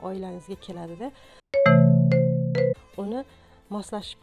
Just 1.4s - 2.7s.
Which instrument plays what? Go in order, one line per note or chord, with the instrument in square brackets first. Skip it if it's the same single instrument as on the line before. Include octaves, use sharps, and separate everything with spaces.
[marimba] C#5
C3 E3 A3 C5
C5
B4
C5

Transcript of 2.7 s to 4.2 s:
uni moslashib